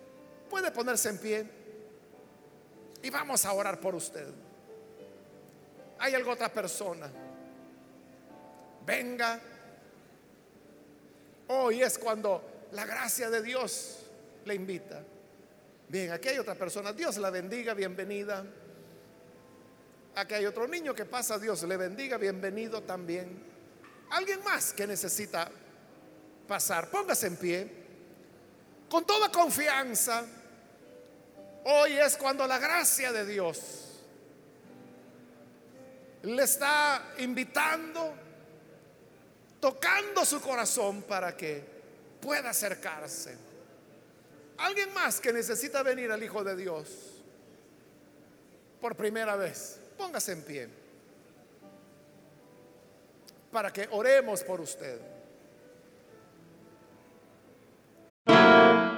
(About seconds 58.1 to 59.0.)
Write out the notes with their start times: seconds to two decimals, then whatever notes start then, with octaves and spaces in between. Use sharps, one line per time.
58.29 C3 F#3 A3 A#3 E4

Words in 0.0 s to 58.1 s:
Puede ponerse en pie y vamos a orar por usted. Hay alguna otra persona. Venga. Hoy es cuando la gracia de Dios le invita. Bien, aquí hay otra persona. Dios la bendiga, bienvenida. Aquí hay otro niño que pasa, Dios le bendiga, bienvenido también. Alguien más que necesita pasar, póngase en pie. Con toda confianza Hoy es cuando la gracia de Dios le está invitando, tocando su corazón para que pueda acercarse. Alguien más que necesita venir al Hijo de Dios por primera vez, póngase en pie para que oremos por usted.